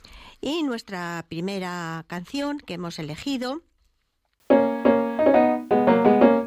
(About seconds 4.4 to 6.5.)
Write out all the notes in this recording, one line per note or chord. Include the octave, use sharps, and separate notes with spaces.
A#3 C#4
A#3 C#4
D#4
C#4
B3 D#4
G#3 B3
F#3 A#3
G#3 B3
A#3 C#4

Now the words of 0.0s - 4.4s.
Y nuestra primera canción que hemos elegido